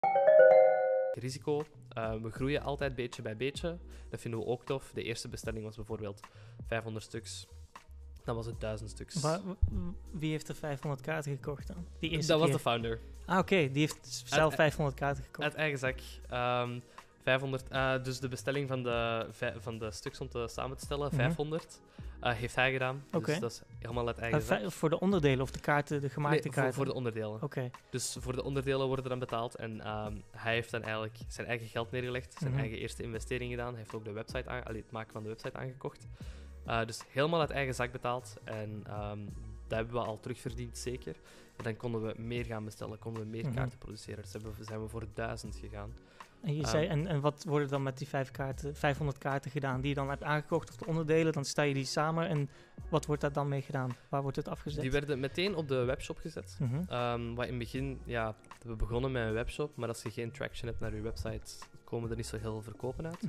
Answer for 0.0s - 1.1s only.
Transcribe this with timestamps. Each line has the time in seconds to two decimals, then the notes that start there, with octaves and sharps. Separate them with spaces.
0.03 G5
0.15 C#5
0.27 D#5
0.39 C5
0.51 F#5